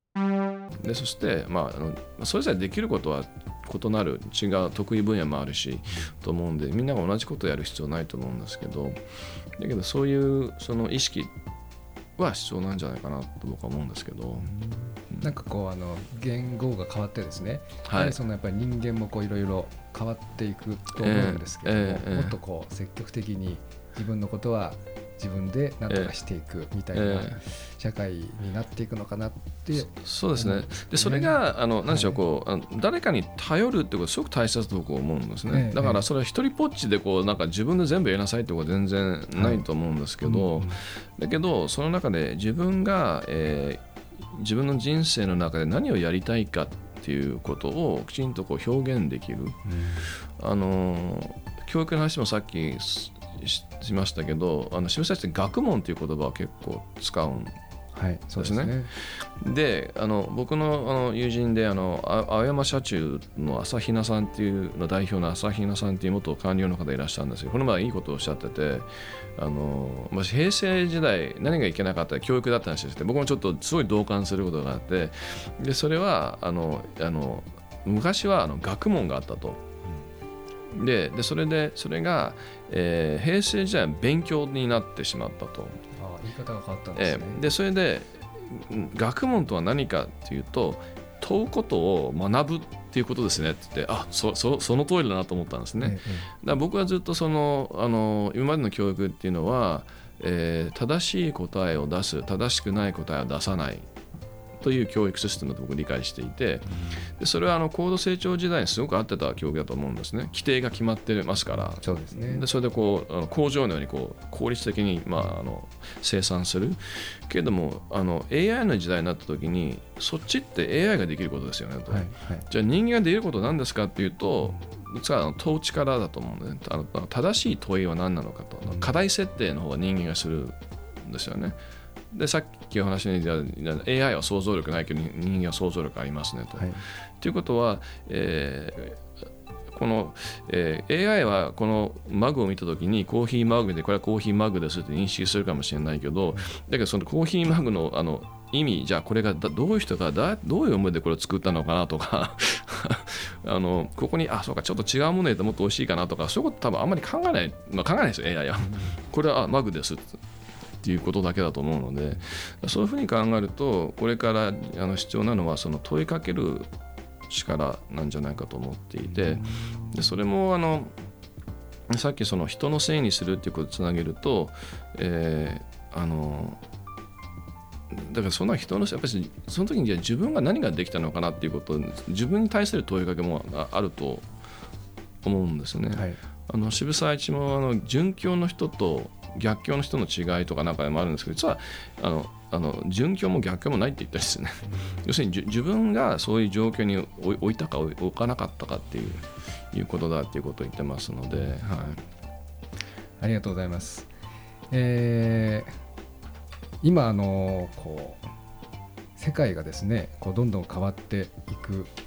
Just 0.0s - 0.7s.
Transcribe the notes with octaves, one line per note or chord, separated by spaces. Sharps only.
G3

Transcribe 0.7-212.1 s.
でそして、まあ、あのそれぞれできることは異なる違う得意分野もあるしと思うんでみんなが同じことをやる必要ないと思うんですけどだけどそういうその意識は必要なんじゃないかなと僕は思うんですけど。なんかこうあの言語が変わってですね、はい、そのやっぱり人間もこういろいろ変わっていくと思うんですけども、えーえー、もっとこう積極的に自分のことは自分で何とかしていくみたいな社会になっていくのかなって、えー、そうですね。でそれがあの何でしょうこう、はい、誰かに頼るってことすごく大切だと僕は思うんですね、えー、だからそれは一人ぽっちでこうなんか自分で全部やりなさいってことは全然ないと思うんですけど、はい。うん、だけどその中で自分が、えー、自分の人生の中で何をやりたいかっていうことをきちんとこう表現できる、うん、あの教育の話もさっきしましたけどあの渋沢って学問という言葉を結構使うんはい、そうですね。で、あの僕のあの友人であの青山社中の朝比奈さんっていうの代表の朝比奈さんっていう元官僚の方いらっしゃるんですよ。この前いいことをおっしゃってて、あのまあ、平成時代何がいけなかったら教育だった話して僕もちょっとすごい同感することがあってでそれはあのあの昔はあの学問があったと。ででそれでそれが、えー、平成時代勉強になってしまったと。あ言い方が変わったんですね。えー、でそれで学問とは何かっていうと問うことを学ぶっていうことですねって言ってあそそその通りだなと思ったんですね。ええ、だ僕はずっとそのあの今までの教育っていうのは、えー、正しい答えを出す正しくない答えを出さないという教育システムだと僕理解していて、でそれはあの高度成長時代にすごく合ってた教育だと思うんですね。規定が決まってますから。そうです、ね、でそれでこうあの工場のようにこう効率的に、まあ、あの生産する。けれどもあの AI の時代になった時にそっちって AI ができることですよねと、はいはい、じゃあ人間ができることなんですかっていうと 実は統治からだと思うんで、ね、あの正しい問いは何なのかと。課題設定の方が人間がするんですよね。でさっきお話に出た AI は想像力ないけど人間は想像力ありますねと。はい、ということは、えー、この、えー、AI はこのマグを見た時にコーヒーマグでこれはコーヒーマグですって認識するかもしれないけどだけどそのコーヒーマグのあの意味じゃあこれがどういう人がだどういう思いでこれを作ったのかなとか あのここにあそうかちょっと違うものでもっと美味しいかなとかそういうこと多分あんまり考えない、まあ、考えないですよ AI は。これはあマグですっていうことだけだと思うのでそういうふうに考えるとこれからあの必要なのはその問いかける力なんじゃないかと思っていてでそれもあのさっきその人のせいにするっていうことをつなげると、えー、あのだからそんな人のやっぱりその時にじゃあ自分が何ができたのかなっていうこと自分に対する問いかけもあると思うんですね。はい、あの渋沢一もあの殉教の人と逆境の人の違いとかなんかでもあるんですけど実はあのあの殉教も逆境もないって言ったりですね。要するに自分がそういう状況に置いたか置かなかったかっていういうことだっていうことを言ってますので、はい、ありがとうございます。えー、今あのこう世界がですねこうどんどん変わっていく